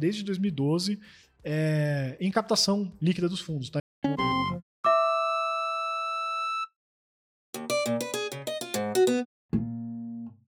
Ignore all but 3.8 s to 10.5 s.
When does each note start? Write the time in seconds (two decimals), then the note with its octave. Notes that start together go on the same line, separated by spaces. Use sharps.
4.04 D3 C#4
4.18 B1 C3 C4 C6
4.31 F#1
4.48 F3
4.85 E5 D6 E6
7.54 D#2
7.70 D5
7.86 A#2
8.01 B4
8.14 G#4
8.32 C#3
8.47 D#5
8.61 F4
8.74 G#2
8.95 F#4
9.07 B3
9.53 A#2